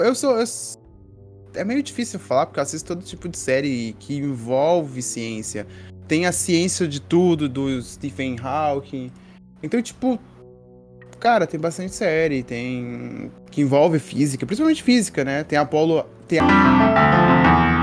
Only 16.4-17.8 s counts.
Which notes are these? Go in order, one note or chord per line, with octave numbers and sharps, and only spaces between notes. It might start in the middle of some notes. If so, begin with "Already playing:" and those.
Already playing: F2 D4
G3
C3
A3
D2
F3
C3
E2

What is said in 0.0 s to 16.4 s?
eu sou, eu É meio difícil falar, porque eu assisto todo tipo de série que envolve ciência tem a ciência de tudo do Stephen Hawking. Então, tipo, cara, tem bastante série, tem que envolve física, principalmente física, né? Tem Apollo, tem